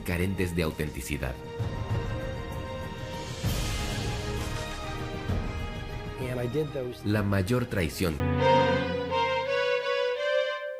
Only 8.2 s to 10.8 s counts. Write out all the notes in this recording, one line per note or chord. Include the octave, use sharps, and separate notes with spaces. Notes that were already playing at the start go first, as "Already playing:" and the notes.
Already playing: F2 C#3 F#3 B3
A#4 C5
B4
A#4 C5
B4 C#5
B4 C#5
C5 D5